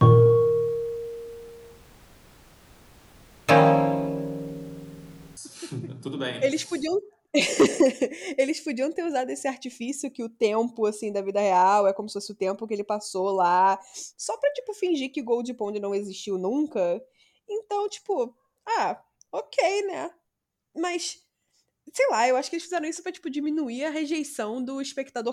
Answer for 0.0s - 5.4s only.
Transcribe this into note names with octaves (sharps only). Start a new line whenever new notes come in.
G2 A#2 D#3 A#4 C#6
D#3 F3 G3 A#3 C#4 E4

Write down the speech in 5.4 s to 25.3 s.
tudo bem. Eles podiam eles podiam ter usado esse artifício que o tempo, assim, da vida real é como se fosse o tempo que ele passou lá, só pra, tipo, fingir que Gold Pond não existiu nunca. Então, tipo, ah, ok, né? Mas, sei lá, eu acho que eles fizeram isso pra, tipo, diminuir a rejeição do espectador